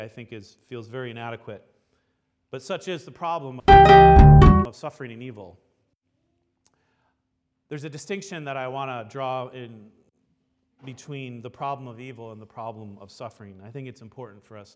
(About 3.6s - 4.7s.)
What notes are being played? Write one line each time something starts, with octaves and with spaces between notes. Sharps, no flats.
C#2 E3 G4 G5
G4 D#5
D1 D2
E2 G3 F#4